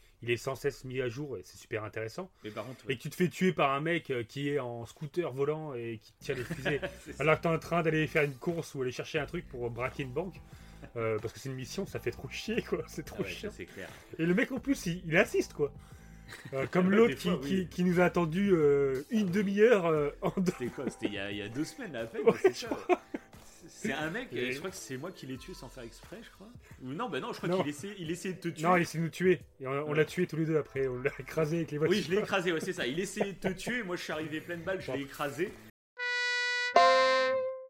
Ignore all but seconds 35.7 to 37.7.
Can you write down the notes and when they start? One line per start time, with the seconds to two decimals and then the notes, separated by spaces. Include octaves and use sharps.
36.00 B4
36.76 C4 C5 F5 C6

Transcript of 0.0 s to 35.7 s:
il est sans cesse mis à jour et c'est super intéressant. Mais par contre, Et que tu te fais tuer par un mec euh, qui est en scooter volant et qui tire des fusées alors que t'es en train d'aller faire une course ou aller chercher un truc pour braquer une banque. euh, parce que c'est une mission, ça fait trop chier quoi, c'est Ah trop ouais, chiant. ça, c'est clair. Et le mec en plus il, il assiste quoi. Euh, comme l'autre qui, oui. qui, qui nous a attendu euh, une demi-heure euh, en deux. C'était quoi C'était il, y a- il y a deux semaines à peine, Ouais, c'est je ça. C'est un mec, Et- je crois que c'est moi qui l'ai tué sans faire exprès, je crois. Ou non, bah non, je crois qu'il essayait, il essayait de te tuer. Non, il essaie de nous tuer. Et on, on Ouais. l'a tué tous les deux après. On l'a écrasé avec les voitures. oui, je l'ai écrasé, ouais, c'est ça. Il essayait de te tuer, moi je suis arrivé pleine balle, je l'ai écrasé.